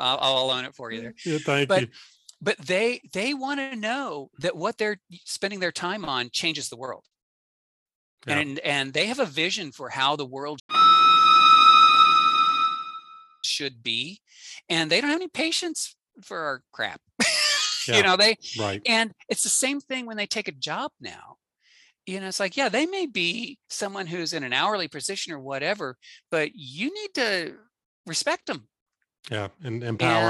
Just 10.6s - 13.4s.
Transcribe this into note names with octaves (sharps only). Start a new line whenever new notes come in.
D#6 E6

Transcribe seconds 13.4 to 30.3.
should be and they don't have any patience for our crap yeah, you know they right. and it's the same thing when they take a job now. You know it's like yeah they may be someone who's in an hourly position or whatever but you need to respect them yeah and empower.